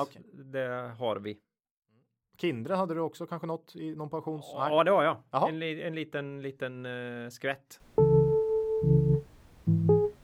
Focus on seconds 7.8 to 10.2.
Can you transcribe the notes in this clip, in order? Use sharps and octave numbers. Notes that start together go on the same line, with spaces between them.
C#2 C#3 E3 A4
C#2 C#3 E3
G#2 E3
G#4